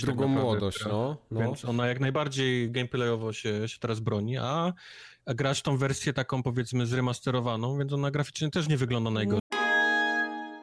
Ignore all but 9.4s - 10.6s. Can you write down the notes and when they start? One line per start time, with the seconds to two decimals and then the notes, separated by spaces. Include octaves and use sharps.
9.52 A#3 D#4 G#4 G#5